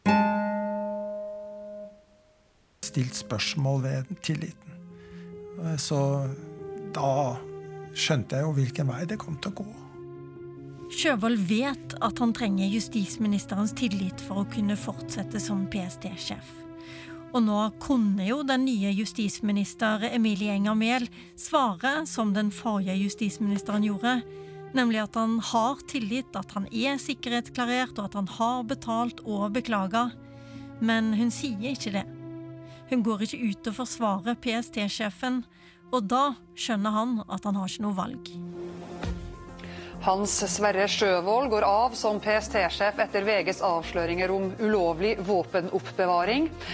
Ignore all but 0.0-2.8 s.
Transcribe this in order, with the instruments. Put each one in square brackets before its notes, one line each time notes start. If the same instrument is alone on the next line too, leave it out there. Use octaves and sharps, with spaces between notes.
[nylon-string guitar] G#3 A5